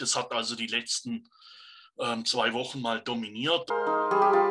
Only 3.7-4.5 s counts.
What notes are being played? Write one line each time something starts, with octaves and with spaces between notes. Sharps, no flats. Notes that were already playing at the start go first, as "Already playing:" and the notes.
Already playing: G#3 A#4 C5 F5
D#4
G3 G#4
G4
F4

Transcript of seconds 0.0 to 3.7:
Das hat also die letzten zwei Wochen mal dominiert.